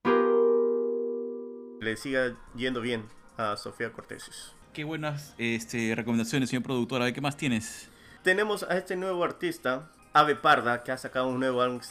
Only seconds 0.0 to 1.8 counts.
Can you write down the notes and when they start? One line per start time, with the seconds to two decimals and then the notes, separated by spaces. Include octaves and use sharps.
0.05 B3 F4 G4 G#4 A#4